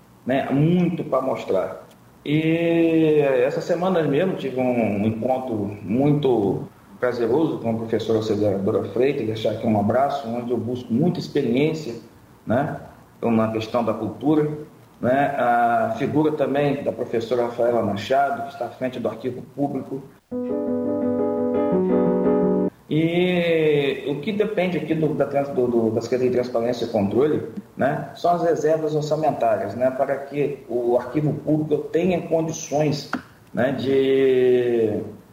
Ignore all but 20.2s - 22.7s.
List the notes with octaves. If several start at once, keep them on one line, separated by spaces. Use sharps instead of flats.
B3
D4 G#4
B3
D4 G#4
B3
D4 G#4
B3
D4 G#4
F#3
B3 D4 G#4
F#3
B3 D4 G#4
F#3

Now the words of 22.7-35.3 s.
e o que depende aqui do, da, do, do, da Secretaria de Transparência e Controle né, são as reservas orçamentárias, né, para que o arquivo público tenha condições né, de,